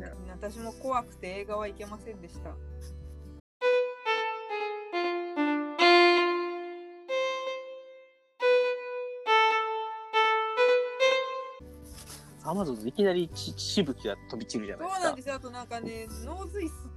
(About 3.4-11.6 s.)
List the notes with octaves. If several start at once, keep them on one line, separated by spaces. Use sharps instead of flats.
B4
A4
G#4
F4
D4
F4
C5
B4
A4
A4
B4
C5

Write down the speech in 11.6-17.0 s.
アマゾンのいきなりちしぶきが飛び散るじゃないですか。そうなんですよ。あとなんかね、脳髄す